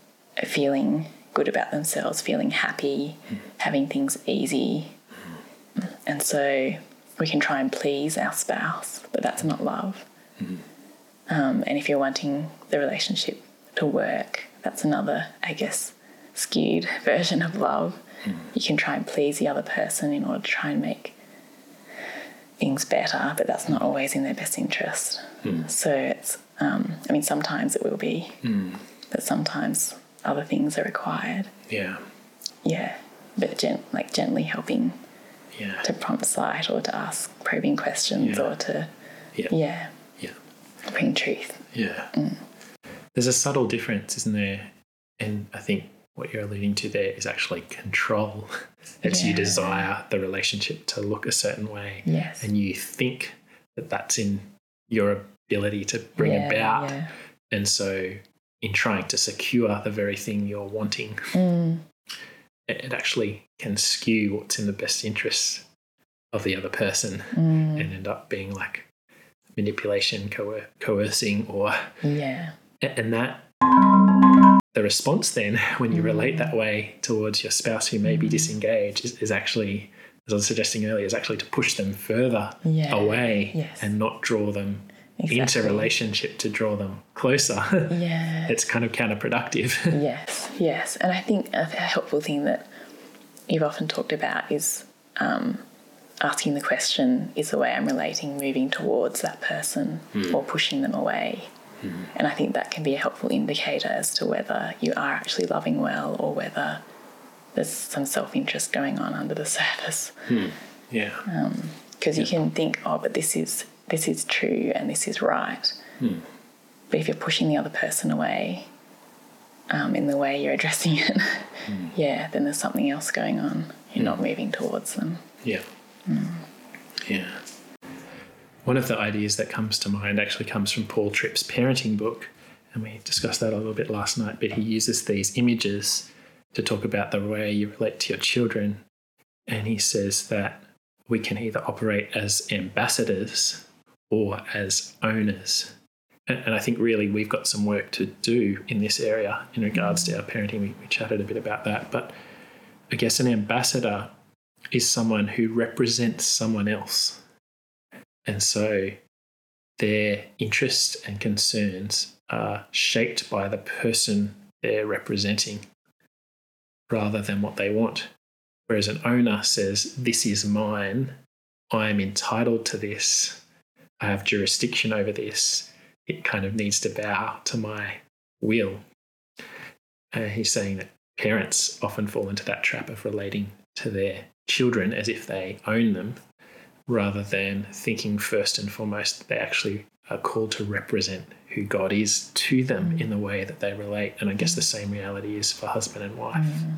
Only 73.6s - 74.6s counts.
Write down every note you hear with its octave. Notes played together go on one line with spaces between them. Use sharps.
C4 C6
B5
G3 C6
G3
C4
C4 C6
C6
G3
B5